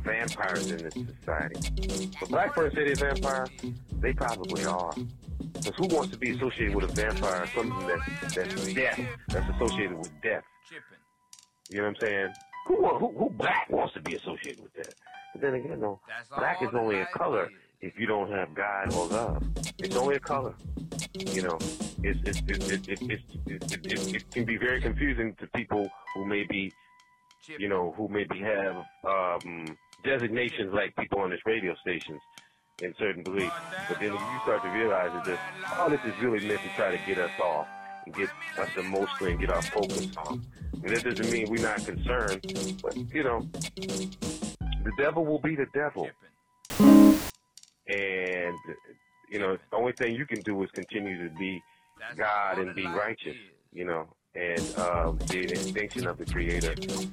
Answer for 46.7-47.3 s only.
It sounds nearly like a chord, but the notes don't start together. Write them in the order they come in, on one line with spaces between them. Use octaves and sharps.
G#3 C#4 D#4